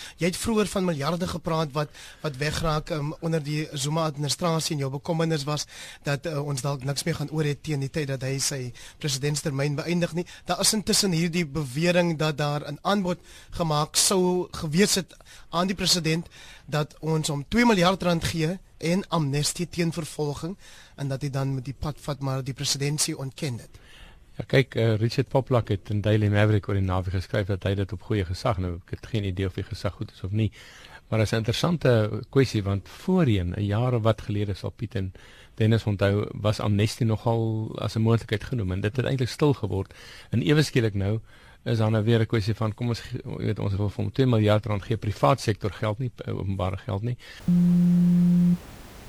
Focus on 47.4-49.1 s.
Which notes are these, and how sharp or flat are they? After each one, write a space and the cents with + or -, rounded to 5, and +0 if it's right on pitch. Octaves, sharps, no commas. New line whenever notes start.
F3 +10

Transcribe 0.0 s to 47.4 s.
Jy het vroeër van miljarde gepraat wat wat wegraak um, onder die Zuma administrasie en jou bekommernis was dat uh, ons dalk niks meer gaan oor hê teen die tyd dat hy sy presidentstermyn beëindig nie. Daar is intussen hierdie bewering dat daar 'n aanbod gemaak sou gewees het aan die president dat ons hom 2 miljard rand gee en amnestie teen vervolging en dat hy dan met die pad vat maar die presidentsie ontken dit. Ja kyk, uh, Richard Poplak het in Daily Maverick oor die naweek geskryf dat hy dit op goeie gesag nou ek het geen idee of die gesag goed is of nie. Maar dit is 'n interessante kwessie want voorheen, 'n jaar of wat gelede sal Piet en Dennis onthou was amnestie nogal as 'n moontlikheid genoem en dit het eintlik stil geword. En ewe skielik nou is dan nou weer 'n kwessie van kom ons weet ons wil vir 2 miljard rand gee privaat sektor geld nie openbare geld nie